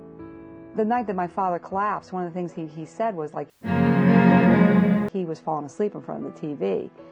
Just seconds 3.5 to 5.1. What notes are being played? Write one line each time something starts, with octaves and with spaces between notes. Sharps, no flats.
F#2 C#3 F3 A#3
A#3
G#3